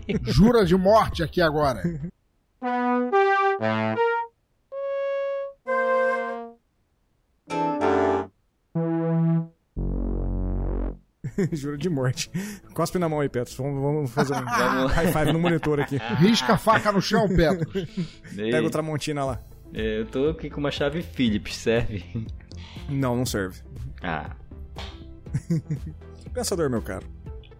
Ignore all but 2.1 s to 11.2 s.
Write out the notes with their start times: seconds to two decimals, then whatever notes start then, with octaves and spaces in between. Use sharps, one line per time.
2.63 B3
3.13 G4
3.61 A2
3.96 A#4
4.73 C#5
5.68 A#3 C5
7.50 E3 C4 D4 G#4 A4
7.81 F#2 A3 E4 F4 G4
8.75 E3
9.76 F#1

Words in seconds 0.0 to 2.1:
Jura de morte aqui agora.